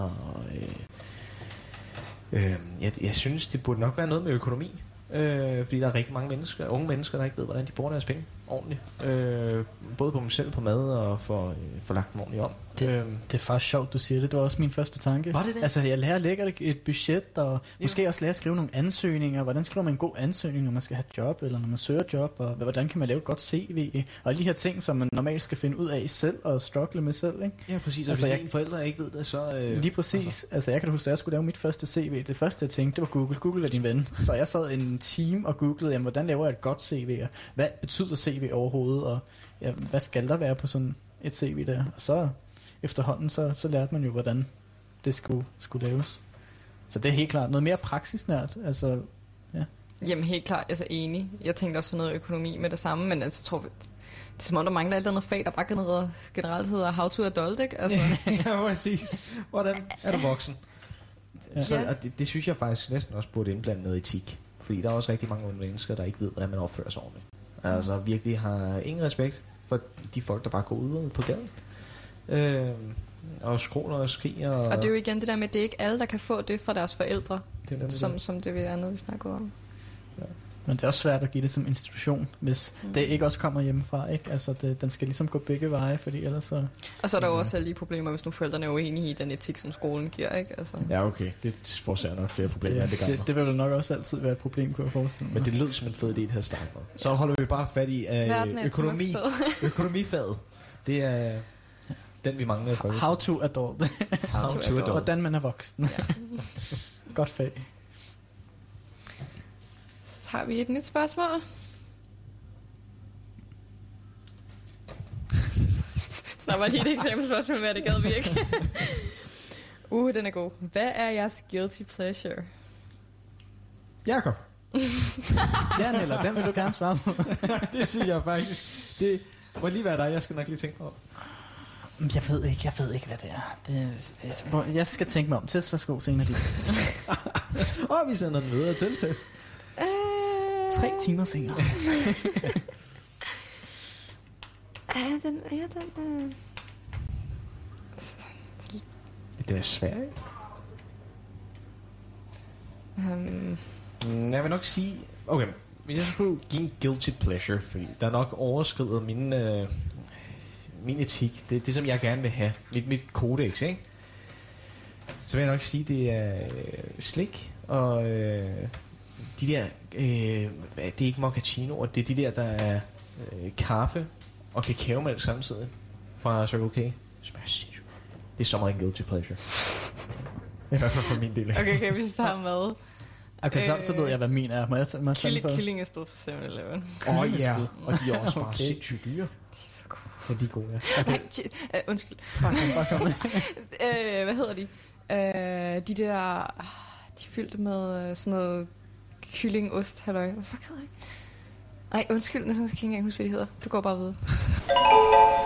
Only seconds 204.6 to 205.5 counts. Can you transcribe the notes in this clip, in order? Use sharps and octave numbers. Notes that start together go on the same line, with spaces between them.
C#5 F5
B5
A5
A4 G#5
C#5 F5 A5